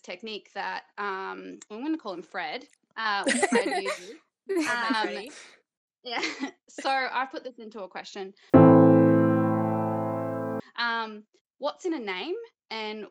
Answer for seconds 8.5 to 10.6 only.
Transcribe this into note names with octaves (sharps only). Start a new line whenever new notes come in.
A2 E3 A3 C4